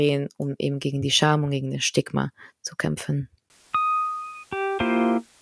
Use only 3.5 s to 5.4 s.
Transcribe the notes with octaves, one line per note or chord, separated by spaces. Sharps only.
D#6
G4
A#3 E4 F4 G4 C5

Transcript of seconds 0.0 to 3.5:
reden, um eben gegen die Scham und gegen das Stigma zu kämpfen.